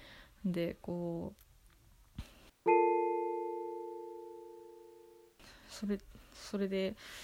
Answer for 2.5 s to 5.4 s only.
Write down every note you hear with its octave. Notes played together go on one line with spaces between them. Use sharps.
F4 A4 A#4 A5 C7 D#7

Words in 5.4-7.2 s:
それそれで